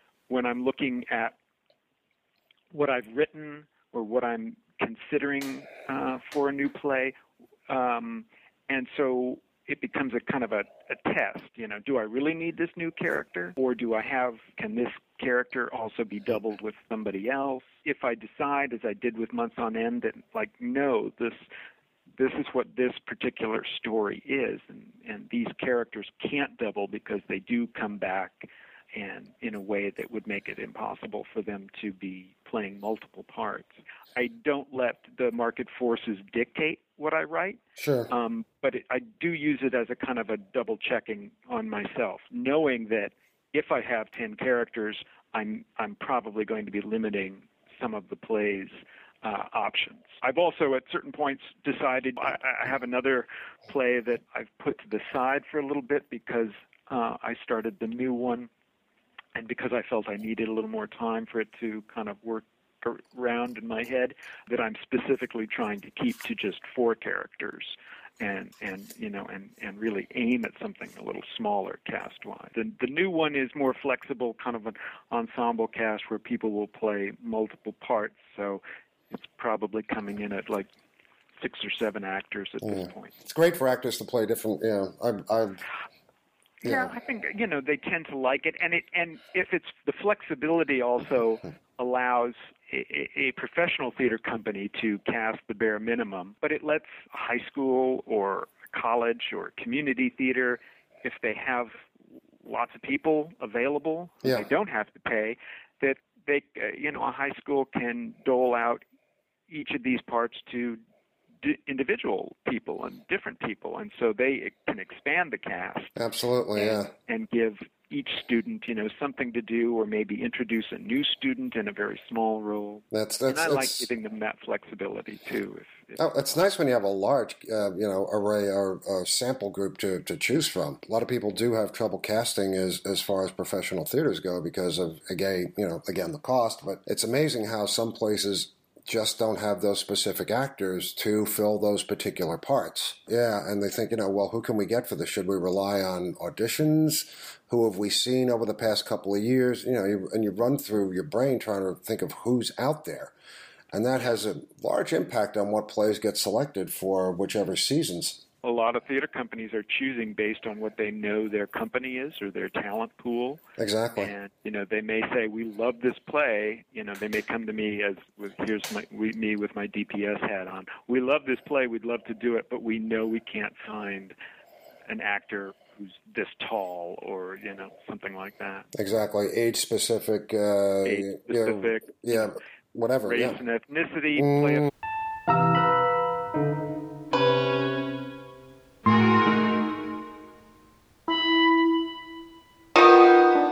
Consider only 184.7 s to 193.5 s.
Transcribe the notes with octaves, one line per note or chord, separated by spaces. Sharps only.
A5
C3 E3 F5 A#5 E6
B4 B5
D3 D#4
C3 C#4 B4
A2 F#4 G#4 A#4 C6
A3 D#4
E4 B5
D#3 B3 F4 G6
D4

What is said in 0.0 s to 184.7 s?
when I'm looking at what I've written or what I'm considering uh, for a new play. Um, and so it becomes a kind of a, a test. You know, do I really need this new character, or do I have? Can this character also be doubled with somebody else? If I decide, as I did with Months on End, that like no, this this is what this particular story is, and and these characters can't double because they do come back and in a way that would make it impossible for them to be playing multiple parts. I don't let the market forces dictate what I write, sure. um, but it, I do use it as a kind of a double checking on myself, knowing that if I have ten characters, I'm I'm probably going to be limiting some of the plays. Uh, options. I've also, at certain points, decided I, I have another play that I've put to the side for a little bit because uh, I started the new one and because I felt I needed a little more time for it to kind of work around in my head, that I'm specifically trying to keep to just four characters, and and you know and and really aim at something a little smaller cast wise. The the new one is more flexible, kind of an ensemble cast where people will play multiple parts. So it's probably coming in at like six or seven actors at this mm. point. It's great for actors to play different. Yeah, I've, I've Yeah, I think you know they tend to like it, and it and if it's the flexibility also allows a, a professional theater company to cast the bare minimum, but it lets high school or college or community theater, if they have lots of people available, Yeah. they don't have to pay, that they uh, you know a high school can dole out each of these parts to d- individual people and different people, and so they can expand the cast absolutely, and, yeah. and give each student, you know, something to do, or maybe introduce a new student in a very small role. That's that's. and that's. I like giving them that flexibility too. If, if Oh, it's nice when you have a large, uh, you know, array or, or sample group to, to choose from. A lot of people do have trouble casting as as far as professional theaters go because of again, you know, again the cost. But it's amazing how some places just don't have those specific actors to fill those particular parts. Yeah, and they think, you know, well, who can we get for this? Should we rely on auditions? Who have we seen over the past couple of years? You know, you, and you run through your brain trying to think of who's out there. And that has a large impact on what plays get selected for whichever seasons. A lot of theater companies are choosing based on what they know their company is or their talent pool. Exactly. And you know, they may say, "We love this play." You know, they may come to me as with here's my we, me with my DPS hat on. We love this play. We'd love to do it, but we know we can't find an actor who's this tall or you know something like that. Exactly. Age specific. Uh, Age specific. yeah. Whatever race yeah. and ethnicity play a Mhm.